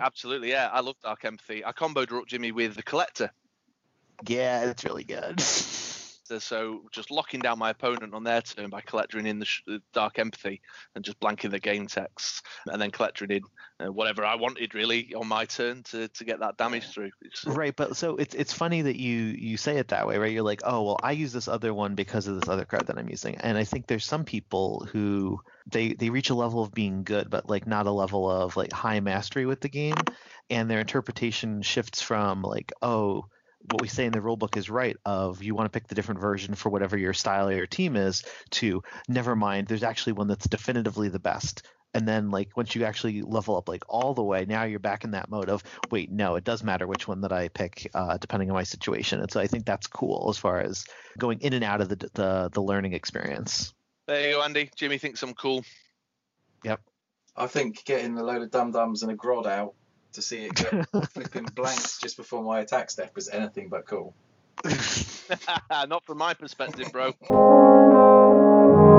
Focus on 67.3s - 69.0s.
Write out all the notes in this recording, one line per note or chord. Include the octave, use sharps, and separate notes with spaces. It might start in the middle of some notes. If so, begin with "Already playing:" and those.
Already playing: A#2 G#3 C4
C#4
C4
C#4
F#2 D#3 G#3